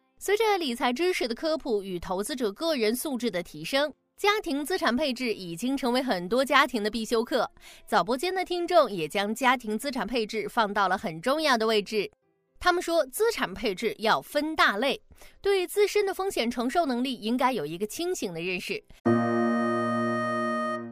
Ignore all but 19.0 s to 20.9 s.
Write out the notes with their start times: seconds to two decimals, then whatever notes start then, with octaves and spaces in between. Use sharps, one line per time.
19.06 A#2 D#5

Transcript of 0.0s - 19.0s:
随着理财知识的科普与投资者个人素质的提升。家庭资产配置已经成为很多家庭的必修课，早播间的听众也将家庭资产配置放到了很重要的位置。他们说，资产配置要分大类，对自身的风险承受能力应该有一个清醒的认识，